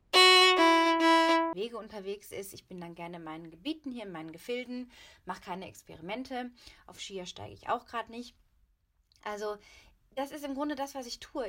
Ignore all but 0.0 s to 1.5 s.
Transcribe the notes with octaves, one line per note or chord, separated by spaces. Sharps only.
F#4
E4
E4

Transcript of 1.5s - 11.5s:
Wege unterwegs ist. Ich bin dann gerne in meinen Gebieten hier, in meinen Gefilden, mache keine Experimente. Auf Skier steige ich auch gerade nicht. Also das ist im Grunde das, was ich tue.